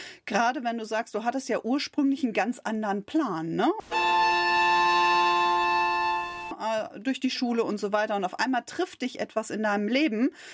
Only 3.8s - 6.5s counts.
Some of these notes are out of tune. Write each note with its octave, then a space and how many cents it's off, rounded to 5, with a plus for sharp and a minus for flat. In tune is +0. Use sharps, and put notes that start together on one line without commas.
F4 +0 A5 +0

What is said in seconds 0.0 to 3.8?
Gerade wenn du sagst, du hattest ja ursprünglich einen ganz anderen Plan, ne?